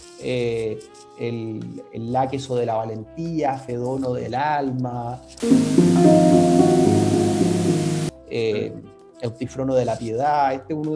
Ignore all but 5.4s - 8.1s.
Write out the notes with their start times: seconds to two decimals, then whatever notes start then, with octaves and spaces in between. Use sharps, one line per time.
5.42 A#3
5.50 G#1 C4
5.78 F3
5.96 F4
6.04 G#1 D#4
6.32 G#1 F4
6.58 G#1 F#4
6.85 G#2
7.13 G#2 F4
7.41 F3 F#4
7.63 F#4
7.67 D#3 F4